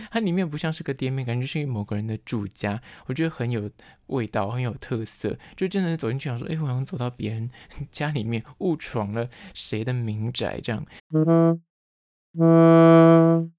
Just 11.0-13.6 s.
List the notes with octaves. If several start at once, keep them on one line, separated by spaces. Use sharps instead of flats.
D#3
E3
E3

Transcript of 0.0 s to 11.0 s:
它里面不像是个店面，感觉是某个人的住家。我觉得很有味道，很有特色。就真的走进去想说，哎，我好像走到别人家里面，误闯了谁的民宅这样。